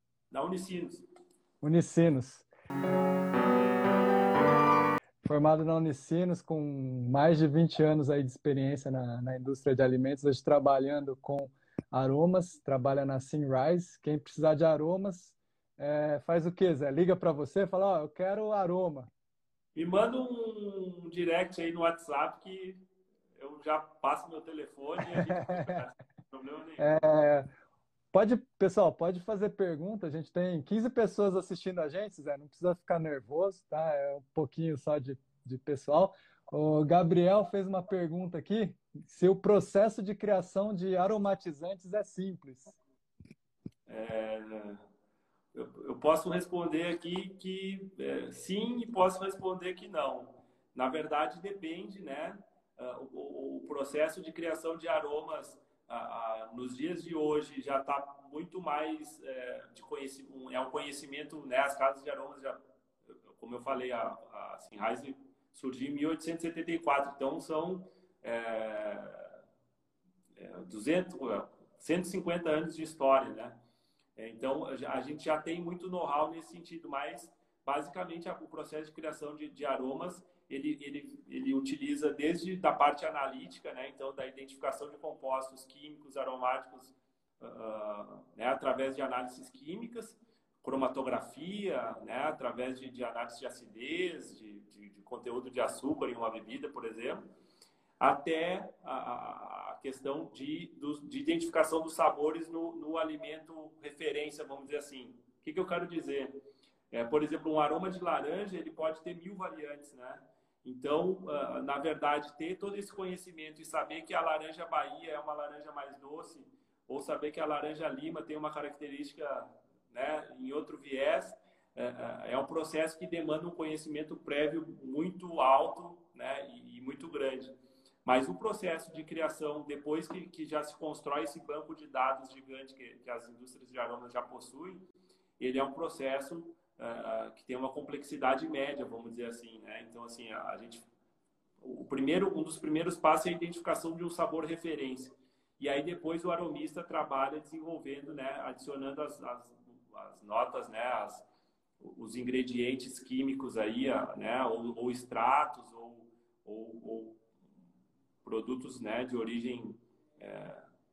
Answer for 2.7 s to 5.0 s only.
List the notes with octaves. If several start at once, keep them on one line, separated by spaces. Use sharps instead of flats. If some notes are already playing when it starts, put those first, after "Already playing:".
Already playing: C#3 F#3 C#4 A#5
C#3 F#3 C#4 C#5
B2 G3 B3
B2 G3 B3 G5
G5
G2 D3 A#3 B5
D6
D6
B5
C#6